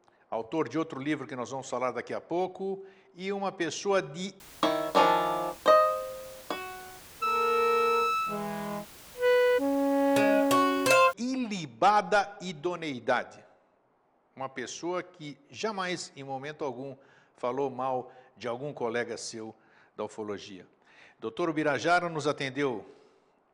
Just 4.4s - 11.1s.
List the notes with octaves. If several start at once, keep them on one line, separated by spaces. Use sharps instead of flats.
D#3 E4 C#5
D#3 F3 C#4 D4 E4
C5 D#5
F#4
A#3 A4 A#4 E6
E3 G#3
B4
C#4
G#3
F#4
C5 F5